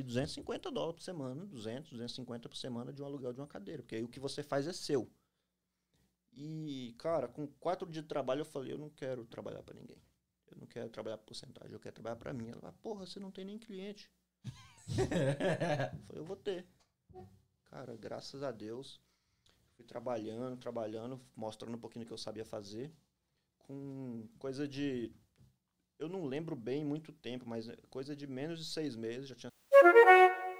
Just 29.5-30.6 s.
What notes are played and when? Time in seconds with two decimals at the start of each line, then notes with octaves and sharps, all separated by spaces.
29.72 C#5
29.83 F4
29.94 A#4
30.04 F#4